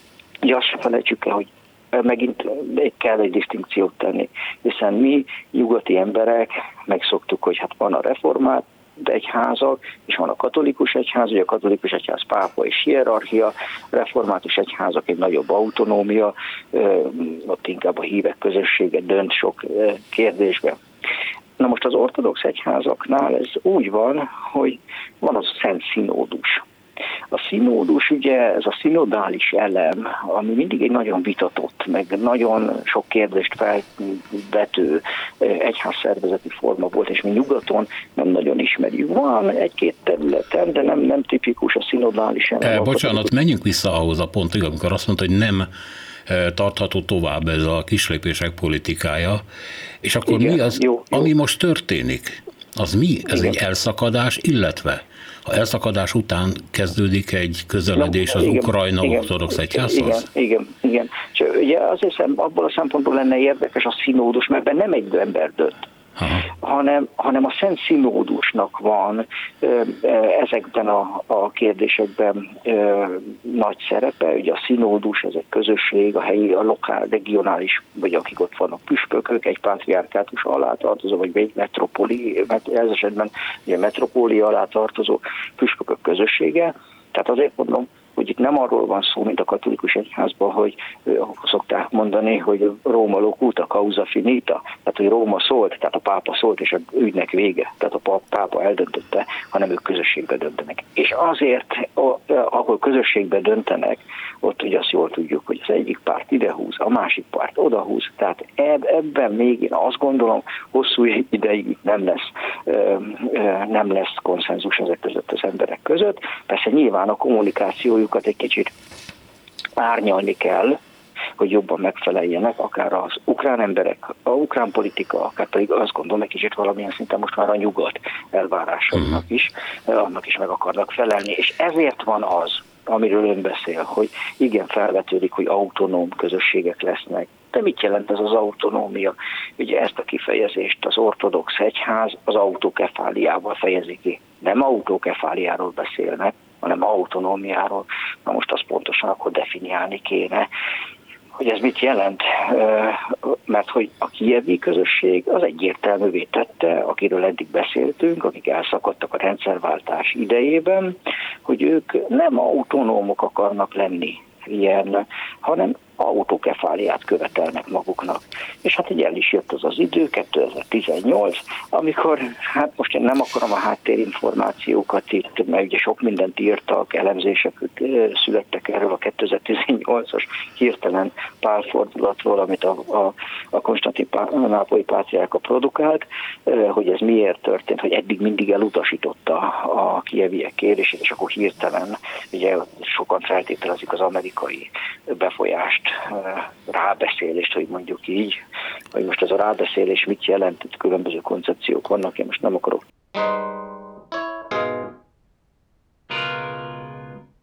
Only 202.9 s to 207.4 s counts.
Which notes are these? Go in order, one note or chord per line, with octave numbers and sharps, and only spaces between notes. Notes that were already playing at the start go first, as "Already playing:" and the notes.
G3 G#3 D#4 B4 C5
E4 C#5
G#2 B2 G#3 G#4 F5
C#2 B2 G#3 F4 A#4 B4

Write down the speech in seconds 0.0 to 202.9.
Ugye azt sem felejtsük el, hogy megint kell egy distinkciót tenni, hiszen mi nyugati emberek megszoktuk, hogy hát van a reformát, egyházak, és van a katolikus egyház, ugye a katolikus egyház pápa és hierarchia, református egyházak egy nagyobb autonómia, ott inkább a hívek közössége dönt sok kérdésben. Na most az ortodox egyházaknál ez úgy van, hogy van az Szent Színódus. A színódus ugye, ez a szinodális elem, ami mindig egy nagyon vitatott, meg nagyon sok kérdést felvető egyházszervezeti forma volt, és mi nyugaton nem nagyon ismerjük. Van egy-két területen, de nem, nem tipikus a szinodális elem. E, bocsánat, menjünk vissza ahhoz a pontig, amikor azt mondta, hogy nem tartható tovább ez a kislépések politikája, és akkor Igen, mi az, jó, jó. ami most történik? Az mi? Ez Igen. egy elszakadás, illetve a elszakadás után kezdődik egy közeledés az Ukrajna ortodox egyházhoz? Igen, igen, igen. És ugye azért abból a szempontból lenne érdekes a színódus, mert nem egy ember dönt hanem, hanem a Szent Színódusnak van ezekben a, a kérdésekben nagy szerepe. Ugye a Színódus, ez egy közösség, a helyi, a lokál, regionális, vagy akik ott vannak püspökök, egy pátriárkátus alá tartozó, vagy egy metropoli, ez esetben ugye metropólia alá tartozó püspökök közössége. Tehát azért mondom, hogy itt nem arról van szó, mint a katolikus egyházban, hogy szokták mondani, hogy Róma locuta causa finita, tehát hogy Róma szólt, tehát a pápa szólt, és a ügynek vége, tehát a pápa eldöntötte, hanem ők közösségbe döntenek. És azért, ahol közösségbe döntenek, ott ugye azt jól tudjuk, hogy az egyik párt ide húz, a másik párt oda húz, tehát ebben még én azt gondolom, hosszú ideig nem lesz, nem lesz konszenzus ezek között az emberek között. Persze nyilván a kommunikációjuk pozíciójukat egy kicsit árnyalni kell, hogy jobban megfeleljenek, akár az ukrán emberek, a ukrán politika, akár pedig azt gondolom egy kicsit valamilyen szinten most már a nyugat elvárásainak mhm. is, annak is meg akarnak felelni. És ezért van az, amiről ön beszél, hogy igen, felvetődik, hogy autonóm közösségek lesznek. De mit jelent ez az autonómia? Ugye ezt a kifejezést az ortodox egyház az autokefáliával fejezi ki. Nem autókefáliáról beszélnek, hanem autonómiáról. Na most azt pontosan akkor definiálni kéne, hogy ez mit jelent, mert hogy a kievi közösség az egyértelművé tette, akiről eddig beszéltünk, akik elszakadtak a rendszerváltás idejében, hogy ők nem autonómok akarnak lenni ilyen, hanem autókefáliát követelnek maguknak. És hát így el is jött az az idő, 2018, amikor, hát most én nem akarom a háttérinformációkat itt, mert ugye sok mindent írtak, elemzések születtek erről a 2018-as hirtelen pálfordulatról, amit a, a, a Konstantin Nápolyi pátriárka produkált, hogy ez miért történt, hogy eddig mindig elutasította a kieviek kérését, és akkor hirtelen, ugye sokan feltételezik az amerikai befolyást rábeszélést, hogy mondjuk így, hogy most ez a rábeszélés mit jelent, itt különböző koncepciók vannak, én most nem akarok